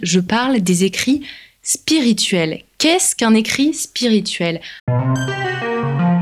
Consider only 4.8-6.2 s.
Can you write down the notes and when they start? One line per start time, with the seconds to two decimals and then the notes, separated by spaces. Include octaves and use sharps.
4.88 B2
4.99 C3
5.16 G6
5.28 G4
5.44 F#4
5.62 A#3
5.83 C#3
5.99 F3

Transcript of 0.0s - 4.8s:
Je parle des écrits spirituels. Qu'est-ce qu'un écrit spirituel?